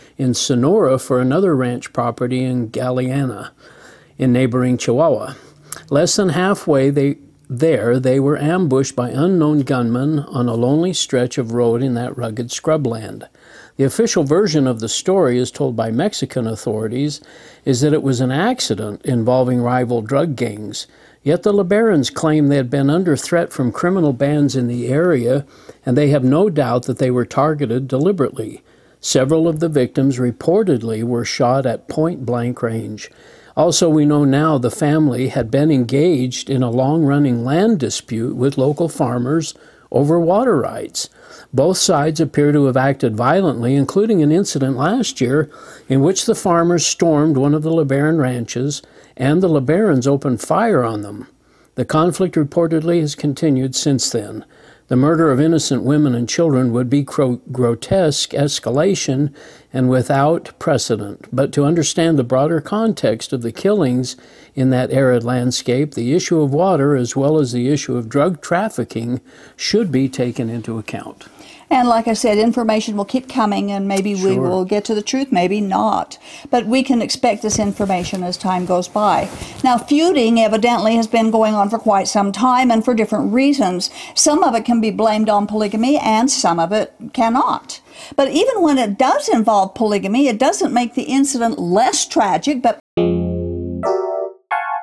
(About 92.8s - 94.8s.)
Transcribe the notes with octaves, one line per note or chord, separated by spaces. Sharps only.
F2 F3 G#3 C4
F#4 G4 A#4 D5 E5
F5 F#5 G#5 A5 C6 C#6